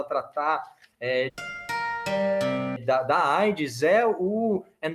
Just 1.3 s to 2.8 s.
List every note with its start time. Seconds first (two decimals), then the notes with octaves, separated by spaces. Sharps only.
1.38 F5
1.69 A#4
2.06 G3
2.41 C3